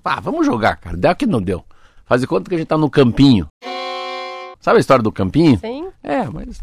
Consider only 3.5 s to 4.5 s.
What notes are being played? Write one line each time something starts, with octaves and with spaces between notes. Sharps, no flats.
C4 F#4